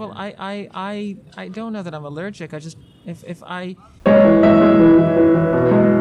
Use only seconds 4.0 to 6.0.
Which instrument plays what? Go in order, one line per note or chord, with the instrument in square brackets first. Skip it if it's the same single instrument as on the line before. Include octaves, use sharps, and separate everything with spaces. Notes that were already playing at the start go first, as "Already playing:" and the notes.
[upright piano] G#3 C#5
E3
G#3 E5
G#3
E3
E3
E3
E3
B2
G#3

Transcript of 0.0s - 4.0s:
Well, I, I, I, I don't know that I'm allergic. I just, if, if I,